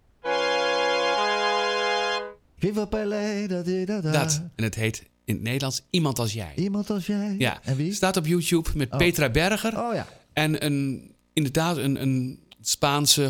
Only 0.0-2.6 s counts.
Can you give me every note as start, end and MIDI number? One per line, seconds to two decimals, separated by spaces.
0.24 1.13 53
0.24 1.13 61
0.24 1.13 71
0.24 2.18 77
0.24 2.18 80
0.24 2.18 84
1.15 2.27 56
1.15 2.27 71